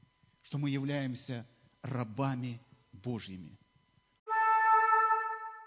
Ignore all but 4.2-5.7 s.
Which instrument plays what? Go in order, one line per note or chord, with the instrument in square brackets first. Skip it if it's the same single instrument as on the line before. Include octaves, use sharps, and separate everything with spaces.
[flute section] A4 E6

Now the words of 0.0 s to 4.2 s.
что мы являемся рабами Божьими.